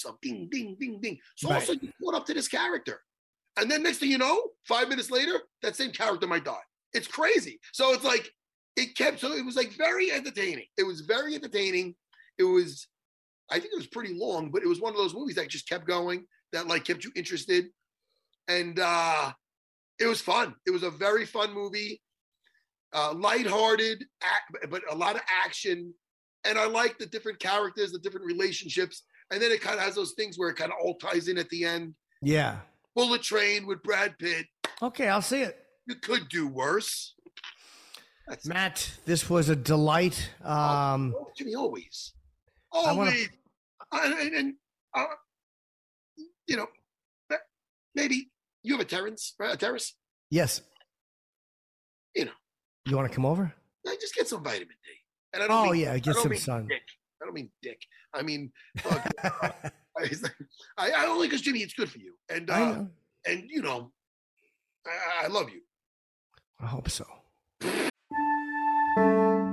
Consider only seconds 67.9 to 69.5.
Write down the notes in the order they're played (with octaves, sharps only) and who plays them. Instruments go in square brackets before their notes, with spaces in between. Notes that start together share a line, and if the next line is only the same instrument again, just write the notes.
[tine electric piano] D4 [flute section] A5
[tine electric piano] G3 C#4 [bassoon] A3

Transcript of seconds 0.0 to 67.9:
of ding ding ding ding. So Right. also you caught up to this character. And then next thing you know five minutes later that same character might die. It's crazy. So it's like it kept so it was like very entertaining. It was very entertaining. It was i think it was pretty long but it was one of those movies that just kept going that like kept you interested. And uh it was fun. It was a very fun movie. Uh lighthearted but a lot of action. And i like the different characters the different relationships. And then it kind of has those things where it kind of all ties in at the end. Yeah. bullet train with brad pitt. Okay, I'll see it. you could do worse. That's Matt, this was a delight. Um, Oh, Jimmy, always, always, and, and, uh, you know, maybe you have a terrace, right? A terrace. yes. You know. You want to come over? I just get some vitamin D. And I don't Oh, mean, yeah, I get some sun. Dick. I don't mean dick. I mean, fuck, I I, only because Jimmy, it's good for you, and uh, and you know, I, I love you. I hope so.